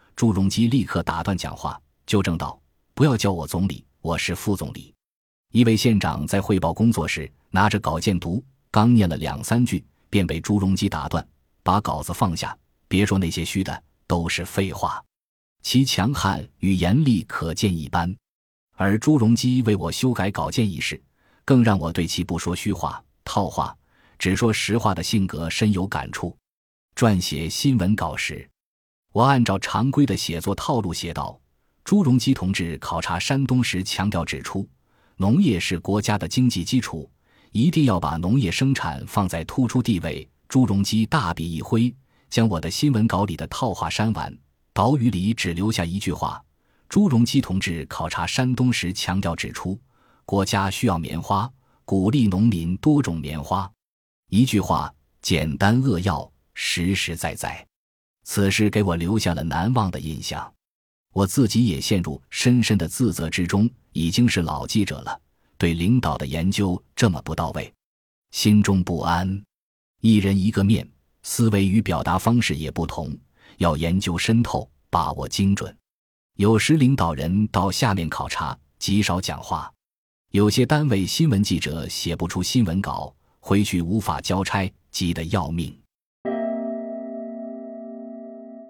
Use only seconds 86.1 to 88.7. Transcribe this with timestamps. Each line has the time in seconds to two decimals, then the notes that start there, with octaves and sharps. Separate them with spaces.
86.25 A#3 C4 G4 D#5 E5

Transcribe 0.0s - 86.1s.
朱镕基立刻打断讲话，纠正道：“不要叫我总理，我是副总理。”一位县长在汇报工作时拿着稿件读，刚念了两三句，便被朱镕基打断：“把稿子放下，别说那些虚的，都是废话。”其强悍与严厉可见一斑。而朱镕基为我修改稿件一事，更让我对其不说虚话、套话，只说实话的性格深有感触。撰写新闻稿时，我按照常规的写作套路写道：朱镕基同志考察山东时强调指出，农业是国家的经济基础，一定要把农业生产放在突出地位。朱镕基大笔一挥，将我的新闻稿里的套话删完，岛屿里只留下一句话。朱镕基同志考察山东时强调指出，国家需要棉花，鼓励农民多种棉花。一句话，简单扼要，实实在在。此事给我留下了难忘的印象。我自己也陷入深深的自责之中。已经是老记者了，对领导的研究这么不到位，心中不安。一人一个面，思维与表达方式也不同，要研究深透，把握精准。有时领导人到下面考察，极少讲话；有些单位新闻记者写不出新闻稿，回去无法交差，急得要命。